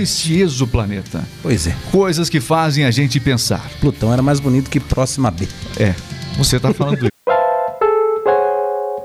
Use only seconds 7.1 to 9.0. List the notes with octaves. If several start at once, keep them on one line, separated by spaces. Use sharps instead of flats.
B4 C5 E5 F5 A5
G#4 A4 E6
G#4 C5 C#5 F#5 G#5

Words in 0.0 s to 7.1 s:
esse exoplaneta? Pois é. Coisas que fazem a gente pensar. Plutão era mais bonito que Próxima B. É, você tá falando